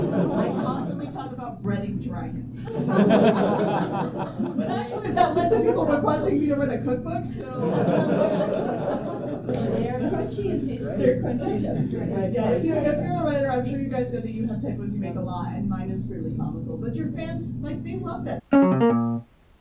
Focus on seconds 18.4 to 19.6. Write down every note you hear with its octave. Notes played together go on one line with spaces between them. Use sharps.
C#4
F#3
C3
A#3
A#2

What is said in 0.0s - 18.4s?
I constantly talk about breading dragons. but actually, that led to people requesting me to write a cookbook. So They're crunchy and tasty. they're crunchy. Right. Yeah, if you're, if you're a writer, I'm sure you guys know that you have typos you make a lot, and mine is fairly comical. But your fans, like, they love that.